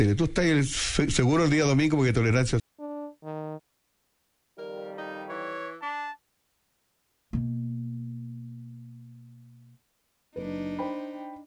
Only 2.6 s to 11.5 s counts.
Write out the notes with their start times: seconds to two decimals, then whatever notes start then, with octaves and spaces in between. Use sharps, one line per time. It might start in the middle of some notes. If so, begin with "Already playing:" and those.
2.79 D4
3.24 D#3
4.58 F2 D#3 G3 A#4
4.98 D#4
5.30 E3 C#5
5.82 D4 A5
7.33 B2 A#3
10.36 F#1 D4 D#4 B4
10.79 C5 G5 B5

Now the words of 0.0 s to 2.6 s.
tele. Tú estás el- seguro el día domingo porque tolerancia